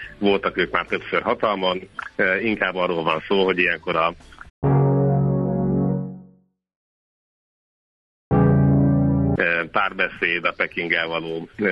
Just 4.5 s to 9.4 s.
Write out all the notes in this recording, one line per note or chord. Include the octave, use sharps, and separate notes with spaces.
C#2 C#3 F#3 A#3
E2 C#3 E3 G3